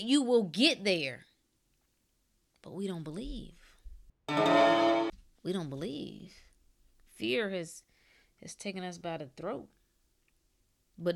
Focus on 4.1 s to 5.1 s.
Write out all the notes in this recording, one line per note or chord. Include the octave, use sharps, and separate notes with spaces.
D3
G#2
A2